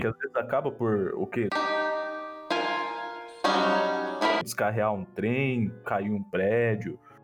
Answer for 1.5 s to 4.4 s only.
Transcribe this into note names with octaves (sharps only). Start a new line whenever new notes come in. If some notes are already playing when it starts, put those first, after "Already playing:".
D#4 G4
F4 A#4 G#5
F#3 G3 C#4 D#4 F#4
B3 E4 A#4 G#5 B5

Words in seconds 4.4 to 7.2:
Descarrear um trem, cair um prédio,